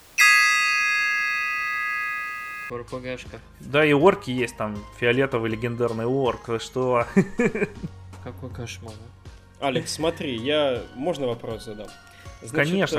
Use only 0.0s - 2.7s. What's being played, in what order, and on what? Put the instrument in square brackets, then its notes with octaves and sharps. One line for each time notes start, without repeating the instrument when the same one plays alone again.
[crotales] D#6 G#6 B6 C7 D#7 E7